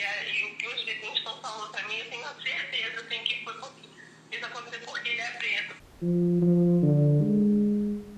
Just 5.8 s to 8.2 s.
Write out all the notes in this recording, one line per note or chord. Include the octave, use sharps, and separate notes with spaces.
F3
F3
D3
G#3